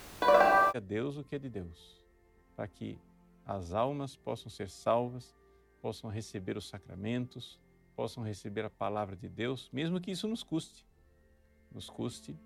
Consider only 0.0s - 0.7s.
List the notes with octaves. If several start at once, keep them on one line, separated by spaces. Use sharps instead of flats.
B4
D5
E5
G4